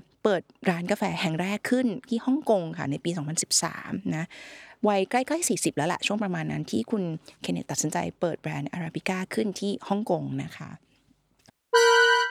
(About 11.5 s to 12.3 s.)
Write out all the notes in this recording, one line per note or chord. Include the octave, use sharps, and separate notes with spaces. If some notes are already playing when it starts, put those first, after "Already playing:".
A#4 B5 F#6 G6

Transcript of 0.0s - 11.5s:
เปิดร้านกาแฟแห่งแรกขึ้นที่ฮ่องกงค่ะในปี 2013 นะ วัยใกล้ๆ 40 แล้วล่ะช่วงประมาณนั้นที่คุณ เคนเนตตัดสินใจเปิดแบรนด์อาราบิก้าขึ้นที่ฮ่องกงนะคะ